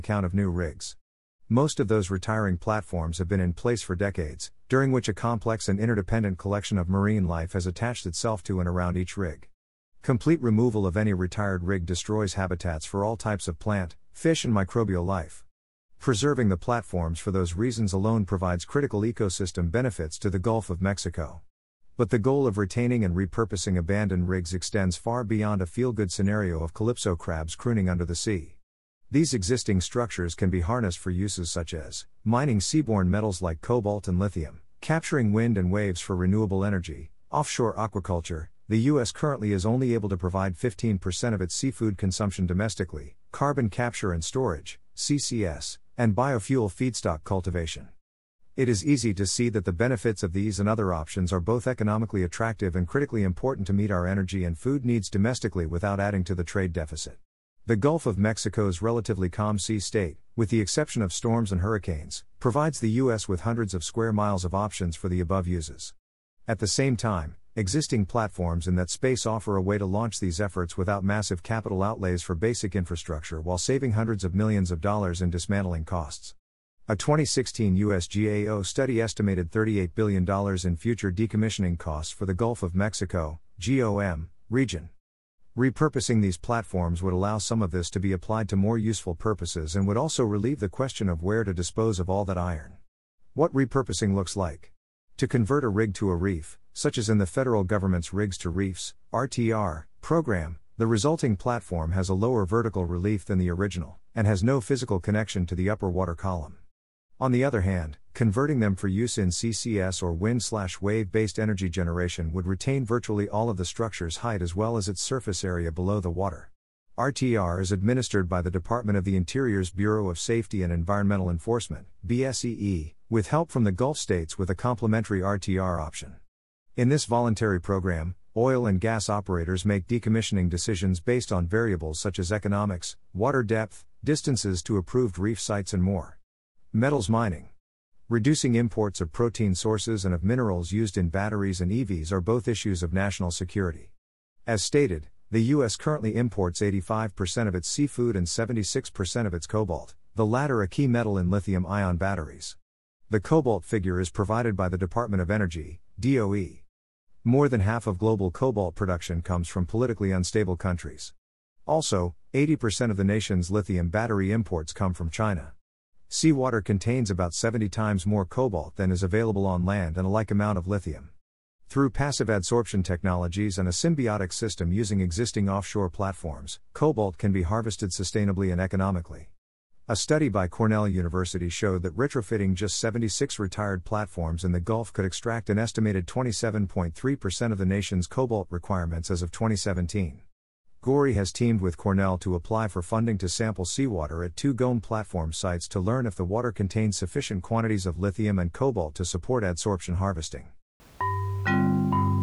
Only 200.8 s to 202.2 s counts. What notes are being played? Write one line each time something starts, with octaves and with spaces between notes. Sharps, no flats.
G2
D3 G3 C4 F4
G2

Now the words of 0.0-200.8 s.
count of new rigs. Most of those retiring platforms have been in place for decades, during which a complex and interdependent collection of marine life has attached itself to and around each rig. Complete removal of any retired rig destroys habitats for all types of plant, fish, and microbial life. Preserving the platforms for those reasons alone provides critical ecosystem benefits to the Gulf of Mexico. But the goal of retaining and repurposing abandoned rigs extends far beyond a feel good scenario of calypso crabs crooning under the sea. These existing structures can be harnessed for uses such as mining seaborne metals like cobalt and lithium, capturing wind and waves for renewable energy, offshore aquaculture. The U.S. currently is only able to provide 15% of its seafood consumption domestically, carbon capture and storage, CCS, and biofuel feedstock cultivation. It is easy to see that the benefits of these and other options are both economically attractive and critically important to meet our energy and food needs domestically without adding to the trade deficit. The Gulf of Mexico's relatively calm sea state, with the exception of storms and hurricanes, provides the U.S. with hundreds of square miles of options for the above uses. At the same time, existing platforms in that space offer a way to launch these efforts without massive capital outlays for basic infrastructure while saving hundreds of millions of dollars in dismantling costs. A 2016 US GAO study estimated $38 billion in future decommissioning costs for the Gulf of Mexico, GOM, region. Repurposing these platforms would allow some of this to be applied to more useful purposes and would also relieve the question of where to dispose of all that iron. What repurposing looks like. To convert a rig to a reef, such as in the federal government's Rigs to Reefs RTR program, the resulting platform has a lower vertical relief than the original and has no physical connection to the upper water column. On the other hand, converting them for use in CCS or wind slash wave based energy generation would retain virtually all of the structure's height as well as its surface area below the water. RTR is administered by the Department of the Interior's Bureau of Safety and Environmental Enforcement, BSEE, with help from the Gulf states with a complementary RTR option. In this voluntary program, oil and gas operators make decommissioning decisions based on variables such as economics, water depth, distances to approved reef sites, and more. Metals mining. Reducing imports of protein sources and of minerals used in batteries and EVs are both issues of national security. As stated, the U.S. currently imports 85% of its seafood and 76% of its cobalt, the latter a key metal in lithium ion batteries. The cobalt figure is provided by the Department of Energy, DOE. More than half of global cobalt production comes from politically unstable countries. Also, 80% of the nation's lithium battery imports come from China. Seawater contains about 70 times more cobalt than is available on land and a like amount of lithium. Through passive adsorption technologies and a symbiotic system using existing offshore platforms, cobalt can be harvested sustainably and economically. A study by Cornell University showed that retrofitting just 76 retired platforms in the Gulf could extract an estimated 27.3% of the nation's cobalt requirements as of 2017. Gori has teamed with Cornell to apply for funding to sample seawater at two GOM platform sites to learn if the water contains sufficient quantities of lithium and cobalt to support adsorption harvesting.